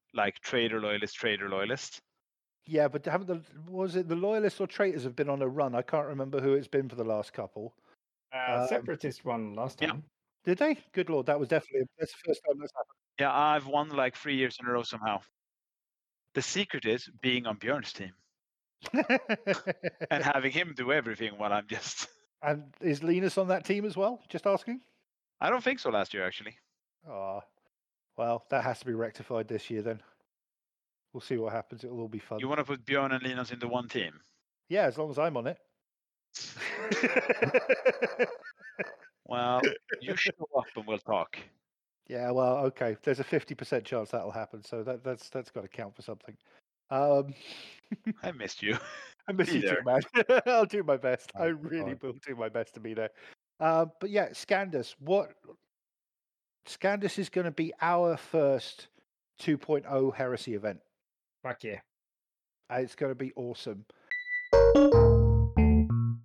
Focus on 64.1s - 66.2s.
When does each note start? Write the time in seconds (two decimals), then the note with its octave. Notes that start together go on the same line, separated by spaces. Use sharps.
64.11 B6
64.53 G#1 A#4 C#5
64.75 D4 C#5
64.92 C#2 A2 A#4
65.57 D#2 A3
65.90 A#2